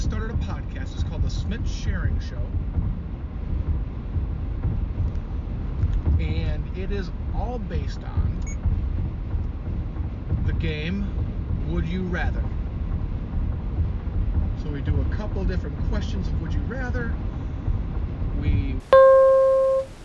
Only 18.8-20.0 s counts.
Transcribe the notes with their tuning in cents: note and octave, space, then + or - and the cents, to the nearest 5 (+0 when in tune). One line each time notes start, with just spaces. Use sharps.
C5 +30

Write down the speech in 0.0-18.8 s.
started a podcast. It's called the Smith Sharing Show. And it is all based on the game Would You Rather. So we do a couple different questions of Would You Rather. We,